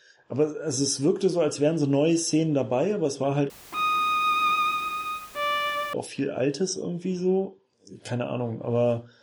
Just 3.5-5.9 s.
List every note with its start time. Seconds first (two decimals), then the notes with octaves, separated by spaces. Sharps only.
3.75 D#6
5.36 D5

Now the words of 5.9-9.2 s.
auch viel Altes irgendwie so. Keine Ahnung, aber